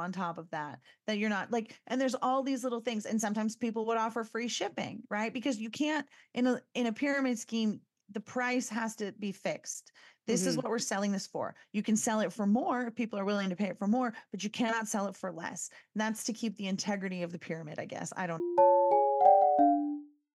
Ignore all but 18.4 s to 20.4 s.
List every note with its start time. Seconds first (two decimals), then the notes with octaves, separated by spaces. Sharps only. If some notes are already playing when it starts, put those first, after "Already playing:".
Already playing: F4
18.58 C#5 A5
18.91 G#4 G#5
19.21 F#5
19.25 D5 G5
19.41 F#5
19.59 D4 F5